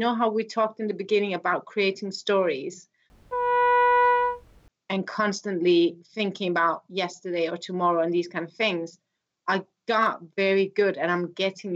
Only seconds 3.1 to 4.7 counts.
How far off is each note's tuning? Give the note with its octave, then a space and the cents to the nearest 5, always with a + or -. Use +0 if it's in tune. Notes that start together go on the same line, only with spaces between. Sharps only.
B4 -15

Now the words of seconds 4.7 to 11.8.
and constantly thinking about yesterday or tomorrow and these kind of things. I got very good and I'm getting